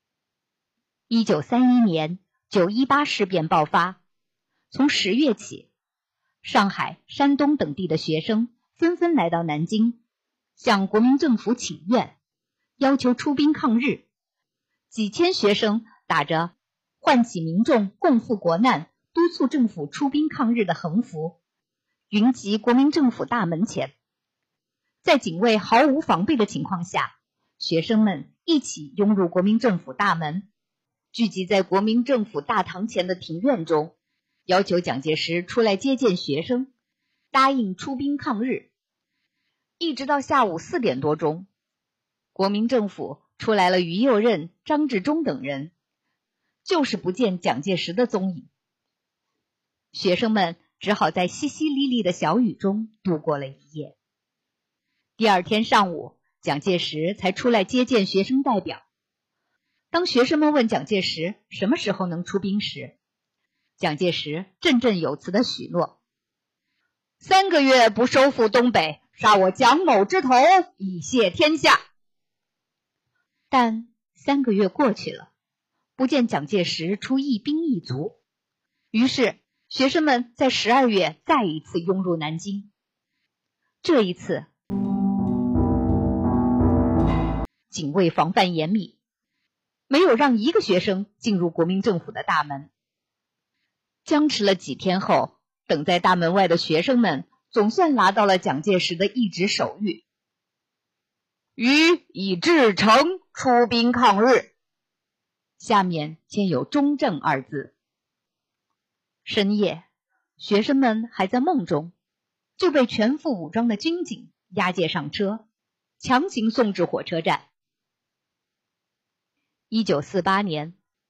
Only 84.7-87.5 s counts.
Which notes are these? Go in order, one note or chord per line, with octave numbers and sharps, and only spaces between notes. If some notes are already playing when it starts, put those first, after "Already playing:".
Already playing: B2 G3
G3
B2
C2
C2
B2
C2
A1